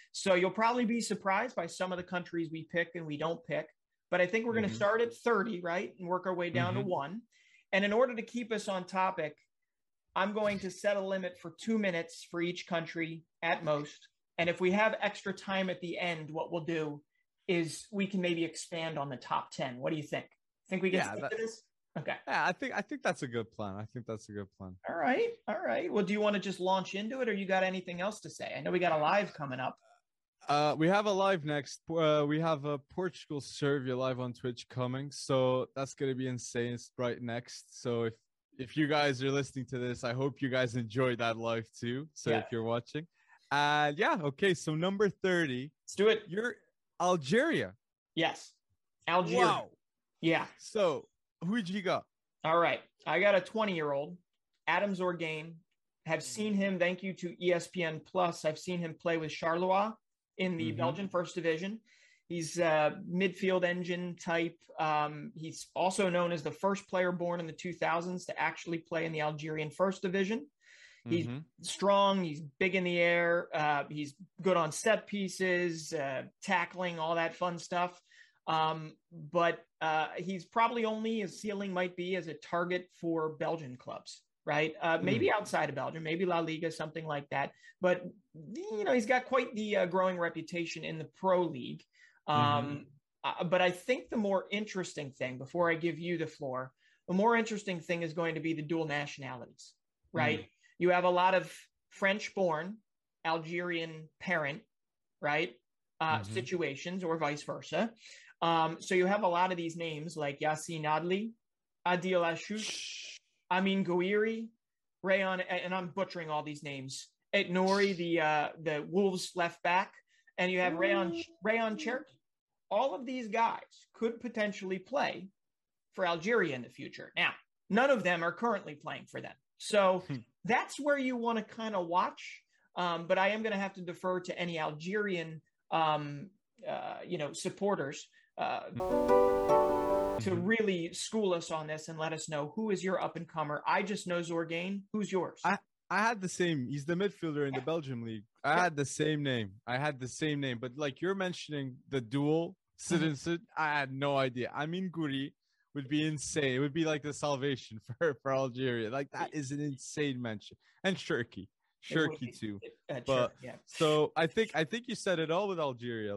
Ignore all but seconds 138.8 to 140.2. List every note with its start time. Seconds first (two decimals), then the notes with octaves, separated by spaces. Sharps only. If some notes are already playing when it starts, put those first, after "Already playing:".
Already playing: F#3
138.89 B3 D4
139.08 G3 G4 B4
139.28 D4
139.49 G3 F#4 A4
139.69 D4
139.90 G3